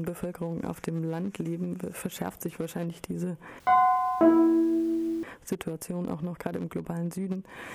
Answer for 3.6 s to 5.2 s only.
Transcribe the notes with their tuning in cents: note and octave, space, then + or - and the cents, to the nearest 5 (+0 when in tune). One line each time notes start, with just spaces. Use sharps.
F#5 -5 C6 -25
A#3 +0 E4 +0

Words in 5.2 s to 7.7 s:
Situation auch noch gerade im globalen Süden.